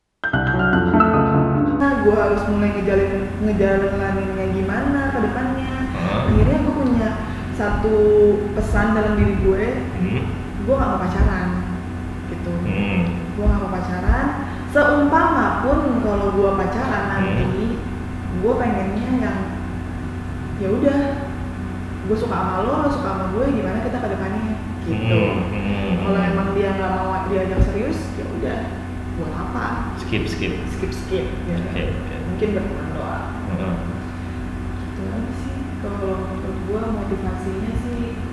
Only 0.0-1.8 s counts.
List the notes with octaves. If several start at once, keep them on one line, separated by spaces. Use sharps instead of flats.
G6
C2 F#6
G6
F#3
F6
F2 F#6
F6
A3
E6
C#2 D#6
C#2
G2